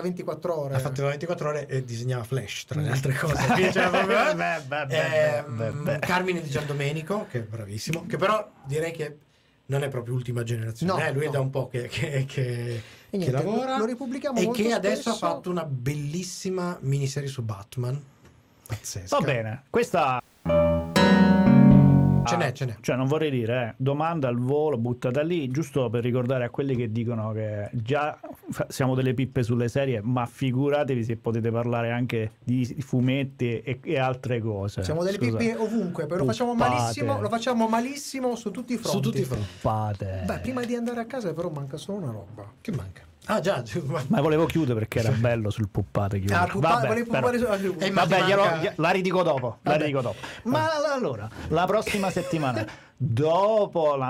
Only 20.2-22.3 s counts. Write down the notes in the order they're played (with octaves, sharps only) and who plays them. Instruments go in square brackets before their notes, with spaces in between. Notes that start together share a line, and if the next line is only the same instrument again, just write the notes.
[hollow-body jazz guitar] E2 D5
[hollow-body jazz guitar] F2 A#3 B4 [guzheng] F#3 [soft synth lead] G3
[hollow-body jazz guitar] C#3 [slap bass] A#3
[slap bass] F#1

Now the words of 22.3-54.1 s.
Ce n'è, ce n'è. Cioè, non vorrei dire, eh, domanda al volo buttata lì, giusto per ricordare a quelli che dicono che già siamo delle pippe sulle serie, ma figuratevi se potete parlare anche di fumetti e, e altre cose. Siamo delle Scusa. pippe ovunque, però lo facciamo lo facciamo malissimo su tutti i fronti. Su tutti i fronti. Puppate. Beh, prima di andare a casa però manca solo una roba. Che manca? Ah già, ma- volevo chiudere perché era bello sul puppate chiudere. Ah, puppa- Vabbè, volevi però- puppare su- Eh, ma Vabbè, glielo- manca- la ridico dopo. La ridico dopo. Ma allora, la prossima settimana, dopo la